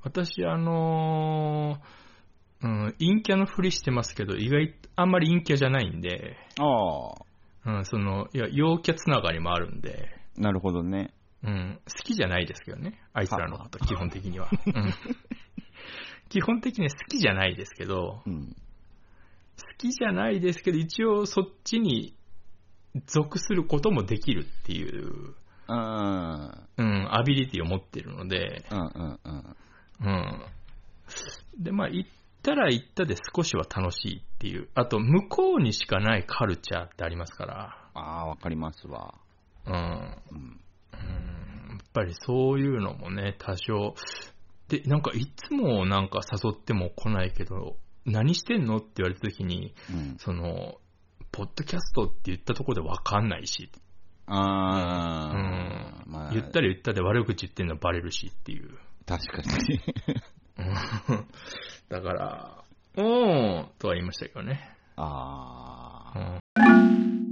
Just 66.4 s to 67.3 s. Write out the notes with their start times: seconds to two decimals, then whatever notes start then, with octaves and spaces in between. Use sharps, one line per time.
66.56 A3
66.59 C4
66.63 A#3
66.66 F4
66.69 G3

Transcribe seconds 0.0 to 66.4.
私、あのーうん、陰キャのふりしてますけど、意外、あんまり陰キャじゃないんで、ああ、うん、その、いや、陽キャつながりもあるんで、なるほどね。うん、好きじゃないですけどね、あいつらのこと、基本的には。うん基本的には好きじゃないですけど、うん。好きじゃないですけど、一応そっちに属することもできるっていう、うん。うん、うん、アビリティを持ってるので、うん、うん。うん。で、まあ、行ったら行ったで少しは楽しいっていう。あと、向こうにしかないカルチャーってありますから、ああ、わかりますわ。うん。うん。うんやっぱりそういうのもね、多少。で、なんかいつもなんか誘っても来ないけど、何してんのって言われた時に、うん。その、ポッドキャストって言ったところでわかんないし、あうあ、ん。まあ、言ったら言ったで悪口言ってんのバレるしっていう。確かに。うんだから、おーんとは言いましたけどね。あう